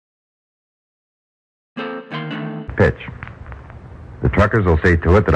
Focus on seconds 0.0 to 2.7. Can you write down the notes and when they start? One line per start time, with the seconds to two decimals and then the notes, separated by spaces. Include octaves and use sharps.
1.77 A#3 C4 A4 C5
2.11 D2 D#3 A#3 C#5 C6
2.31 E2 D#3 A3 D4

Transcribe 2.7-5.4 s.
pitch. The truckers will see to it that